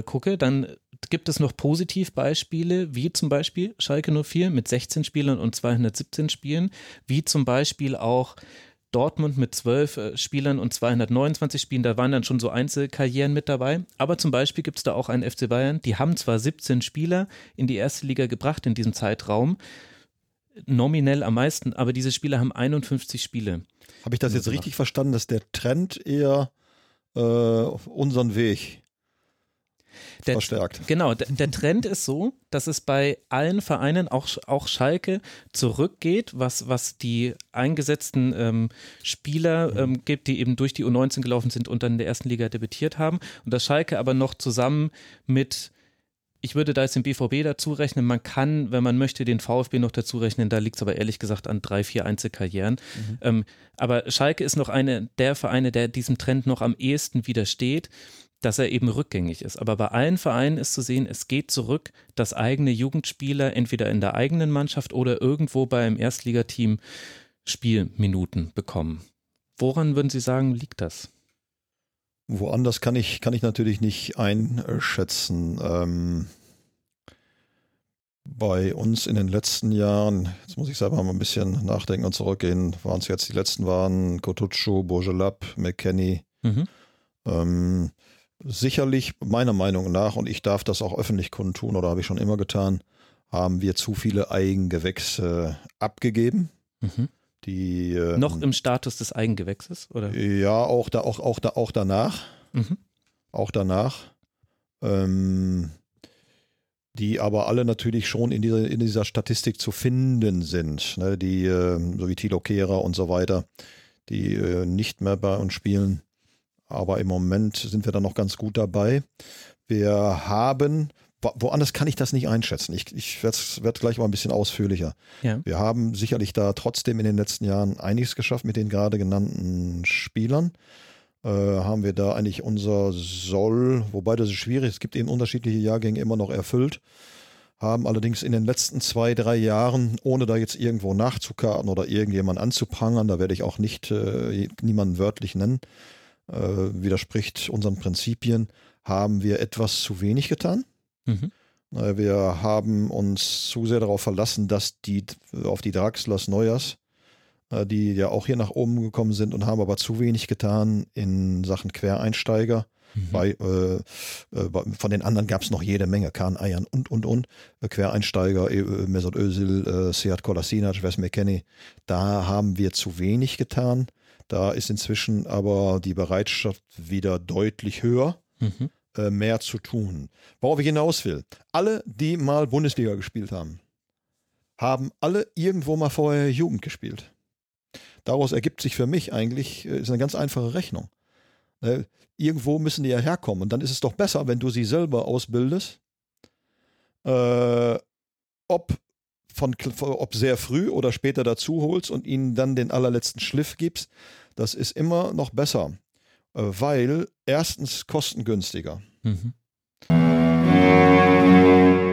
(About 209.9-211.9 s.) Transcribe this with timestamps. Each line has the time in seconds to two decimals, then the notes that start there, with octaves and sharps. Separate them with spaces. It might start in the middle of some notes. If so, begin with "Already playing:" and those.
Already playing: E2 E3
210.45 F#2 F#3
211.24 F#2 F#3